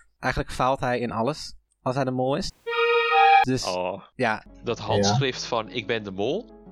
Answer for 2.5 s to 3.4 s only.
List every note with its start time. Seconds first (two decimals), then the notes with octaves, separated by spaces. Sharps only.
2.65 A#4 D#6
3.12 G5 G#5